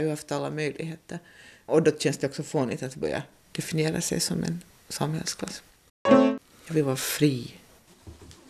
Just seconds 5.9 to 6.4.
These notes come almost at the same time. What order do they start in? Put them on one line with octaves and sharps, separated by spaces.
C#5 A3 C4